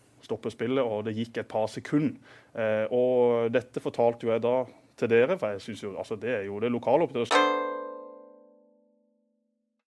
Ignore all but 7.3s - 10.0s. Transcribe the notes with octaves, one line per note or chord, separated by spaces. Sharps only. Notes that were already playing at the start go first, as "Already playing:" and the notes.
A3 B3 D4 C5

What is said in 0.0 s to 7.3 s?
stoppe spillet, og det gikk et par sekunder. Eh, og dette fortalte jo jeg da til dere, for jeg synes jo, altså det er jo det lokale opp til det